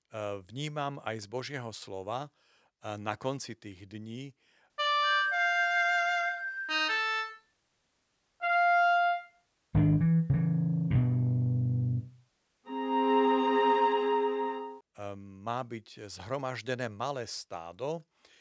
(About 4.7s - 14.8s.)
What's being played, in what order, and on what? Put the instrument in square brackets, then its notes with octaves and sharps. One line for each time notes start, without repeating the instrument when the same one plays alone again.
[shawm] D5
[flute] G6
[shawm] F5
D#4
A4
[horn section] F5
[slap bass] G#1 D#3 G#3 D4
E3
C#3 E3
G2 B2
[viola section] C4 G#4 A#5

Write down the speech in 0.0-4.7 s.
vnímam aj z Božieho slova. E, na konci tých dní e,